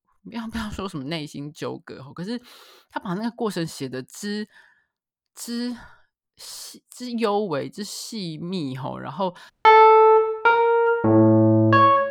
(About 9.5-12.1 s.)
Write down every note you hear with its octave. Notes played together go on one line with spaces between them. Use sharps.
A4
A#4
A2
C#5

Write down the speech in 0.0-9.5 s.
要不要说什么内心纠葛，可是他把那个过程写得之之细之幽微之细密哈，然后